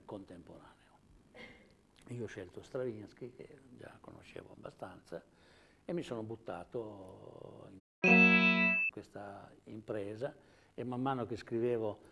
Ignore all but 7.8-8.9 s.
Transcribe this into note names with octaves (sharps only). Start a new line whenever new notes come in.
F#3 A#3 E4 D#7 E7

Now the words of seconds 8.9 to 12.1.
questa impresa e man mano che scrivevo